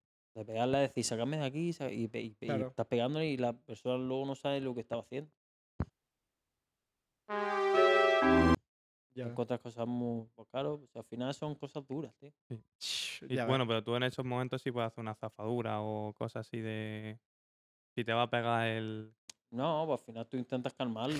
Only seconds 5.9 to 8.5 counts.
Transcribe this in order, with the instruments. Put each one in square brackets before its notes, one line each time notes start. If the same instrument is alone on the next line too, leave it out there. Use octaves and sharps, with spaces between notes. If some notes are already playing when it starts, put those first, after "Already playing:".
[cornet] G#3 [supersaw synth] G4
[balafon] F#4 G#4 C#5 [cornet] E5
[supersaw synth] E2 C6 [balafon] C4 D#4 [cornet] G4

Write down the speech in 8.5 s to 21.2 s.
Ya. Encuentras cosas muy, pues claro, pues al final son cosas duras, tío. Y Ya ves. bueno, pero tú en esos momentos sí puedes hacer una zafadura o cosas así de. Si te va a pegar el. No, pues al final tú intentas calmarlo.